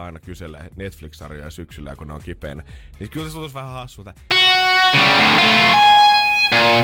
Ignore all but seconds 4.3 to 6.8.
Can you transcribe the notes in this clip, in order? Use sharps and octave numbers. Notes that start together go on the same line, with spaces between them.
F#4
C#3 G3
D2 A2
A3 F4
G#5
A#2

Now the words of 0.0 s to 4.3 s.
aina kysellä Netflix-sarjoja syksyllä, kun ne on kipeänä. Niin kyllä se tulisi vähän hassulta.